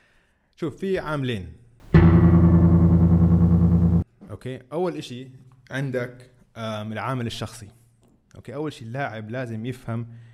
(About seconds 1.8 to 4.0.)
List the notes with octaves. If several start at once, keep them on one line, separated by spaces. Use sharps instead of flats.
A#1 F2 E3 F3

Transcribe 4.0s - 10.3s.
okay؟ أول إشي عندك العامل الشخصي. okay؟ أول شيء اللاعب لازم يفهم